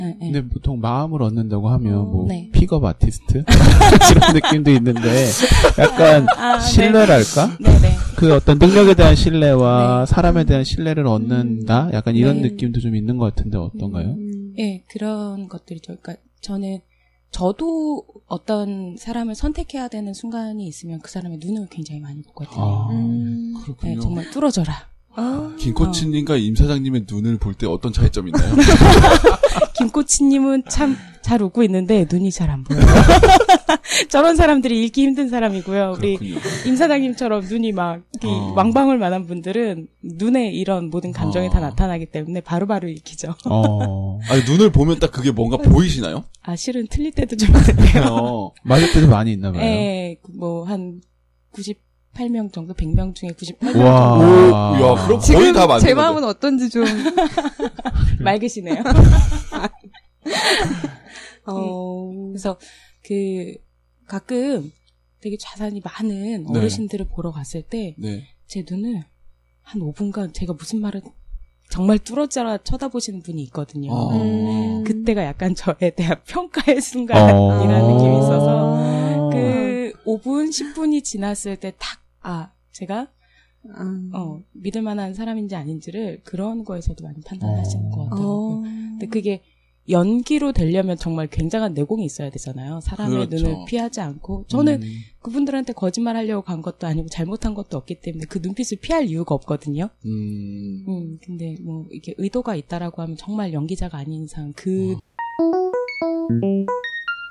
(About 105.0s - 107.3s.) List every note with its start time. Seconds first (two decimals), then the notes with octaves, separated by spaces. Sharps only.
105.19 A#5
105.39 E4
105.53 F#4
105.73 B4
105.88 C#7
106.02 E4
106.29 A#2
106.43 G3
106.68 B4
106.84 A#6
107.08 F6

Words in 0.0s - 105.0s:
네, 네. 근데 보통 마음을 얻는다고 하면 어, 뭐 네. 픽업 아티스트 이런 느낌도 있는데 약간 아, 네. 신뢰랄까? 네네. 그 어떤 능력에 대한 신뢰와 사람에 대한 신뢰를 얻는다? 약간 이런 네. 느낌도 좀 있는 것 같은데 어떤가요? 음. 예, 그런 것들이죠. 그러니까 저는 저도 어떤 사람을 선택해야 되는 순간이 있으면 그 사람의 눈을 굉장히 많이 보거든요. 아, 음. 네, 그렇군요. 정말 뚫어져라. 아. 김코치님과 임 사장님의 눈을 볼 때 어떤 차이점이 있나요? 김코치님은 참 잘 웃고 있는데 눈이 잘 안 보여요. 저런 사람들이 읽기 힘든 사람이고요. 우리 그렇군요. 임 사장님처럼 눈이 막 어. 왕방울 만한 분들은 눈에 이런 모든 감정이 어. 다 나타나기 때문에 바로바로 읽히죠. 어, 아니 눈을 보면 딱 그게 뭔가 보이시나요? 아 실은 틀릴 때도 좀 있는데요. 어. 맞을 때도 많이 있나 봐요. 예, 뭐한 98명 정도, 100명 중에 98명 와. 정도 오, 야, 그럼 거의 다 맞는 제. 마음은 어떤지 좀. 맑으시네요. 어. 그래서 그 가끔 되게 자산이 많은 네. 어르신들을 보러 갔을 때제 네. 눈을 한 5분간 제가 무슨 말을 정말 뚫어져라 쳐다보시는 분이 있거든요. 어. 음. 그때가 약간 저에 대한 평가의 순간이라는 어. 느낌이 있어서 그 5분, 10분이 지났을 때 탁, 아, 제가 음. 어, 믿을 만한 사람인지 아닌지를 그런 거에서도 많이 판단하시는 것 같더라고요. 어. 근데 그게 연기로 되려면 정말 굉장한 내공이 있어야 되잖아요. 사람의 그렇죠. 눈을 피하지 않고. 저는 음. 그분들한테 거짓말 하려고 간 것도 아니고 잘못한 것도 없기 때문에 그 눈빛을 피할 이유가 없거든요. 음. 음, 근데 뭐 이게 의도가 있다라고 하면 정말 연기자가 아닌 이상 그 어.